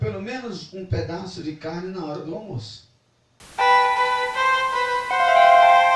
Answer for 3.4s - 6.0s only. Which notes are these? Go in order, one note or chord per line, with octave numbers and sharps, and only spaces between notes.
B4 G5 A5
B4
C5
B4
C5 F#5
F5
E5 F#5
F5 G5
G5 A5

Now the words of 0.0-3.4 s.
pelo menos um pedaço de carne na hora do almoço.